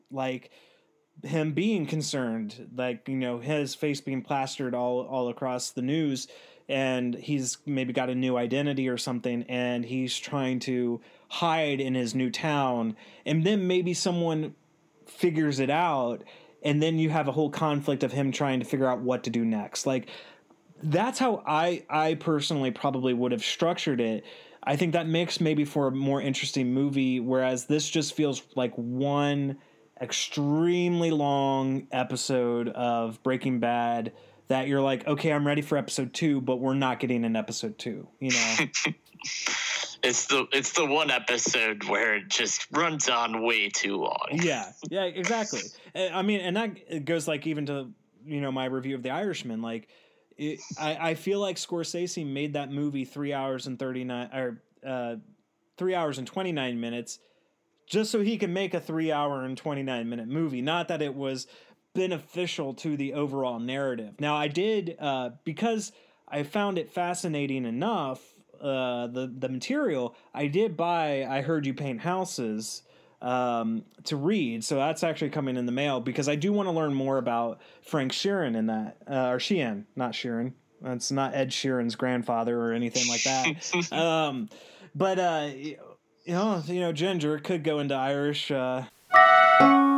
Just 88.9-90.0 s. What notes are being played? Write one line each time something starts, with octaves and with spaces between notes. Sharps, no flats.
E5 F#5 D6 A#6
C#4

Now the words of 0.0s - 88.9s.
Like him being concerned, like, you know, his face being plastered all all across the news and he's maybe got a new identity or something and he's trying to hide in his new town. And then maybe someone figures it out and then you have a whole conflict of him trying to figure out what to do next. Like that's how i i personally probably would have structured it. I think that makes maybe for a more interesting movie whereas this just feels like one extremely long episode of breaking bad that you're like, okay, I'm ready for episode two, but we're not getting an episode two. You know, it's the it's the one episode where it just runs on way too long. Yeah, yeah, exactly. I mean, and that goes like even to you know my review of The Irishman. Like, it, I I feel like Scorsese made that movie three hours and thirty nine or uh, three hours and twenty nine minutes just so he can make a three hour and 29 minute movie. Not that it was beneficial to the overall narrative. Now, I did uh, because I found it fascinating enough. Uh, the the material I did buy. I heard you paint houses. um, to read. So that's actually coming in the mail because I do want to learn more about Frank Sheeran in that, uh, or Sheehan, not Sheeran. That's not Ed Sheeran's grandfather or anything like that. um, but uh, you know, you know, Ginger could go into Irish